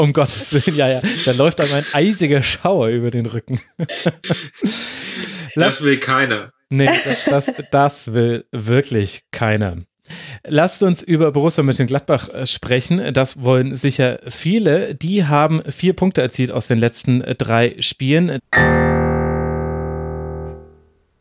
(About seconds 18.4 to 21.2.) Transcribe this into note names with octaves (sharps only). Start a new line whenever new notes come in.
D#1 A6 A#6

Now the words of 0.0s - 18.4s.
Um Gottes Willen, ja, ja. Da läuft dann ein eisiger Schauer über den Rücken. das will keiner. Nee, das, das, das will wirklich keiner. Lasst uns über Borussia Mönchengladbach äh, sprechen. Das wollen sicher viele. Die haben vier Punkte erzielt aus den letzten äh, drei Spielen.